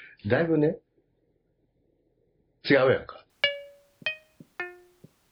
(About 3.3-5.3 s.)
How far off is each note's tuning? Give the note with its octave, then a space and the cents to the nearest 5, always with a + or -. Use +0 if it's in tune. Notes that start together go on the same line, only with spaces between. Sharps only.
C#5 +40
D#5 +5
F4 +35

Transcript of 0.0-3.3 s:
だいぶね、違うやんか。